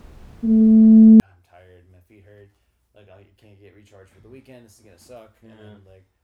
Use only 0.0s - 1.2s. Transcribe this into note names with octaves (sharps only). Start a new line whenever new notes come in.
A3